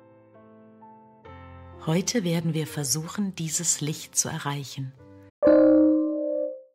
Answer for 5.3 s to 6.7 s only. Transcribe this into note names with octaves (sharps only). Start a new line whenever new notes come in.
D#4 C5 D5